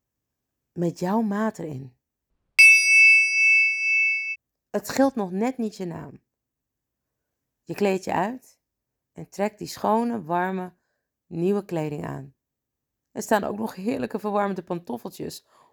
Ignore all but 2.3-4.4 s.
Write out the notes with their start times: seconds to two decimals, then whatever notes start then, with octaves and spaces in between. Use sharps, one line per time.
2.59 C#7 E7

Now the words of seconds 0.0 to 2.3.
met jouw maat erin.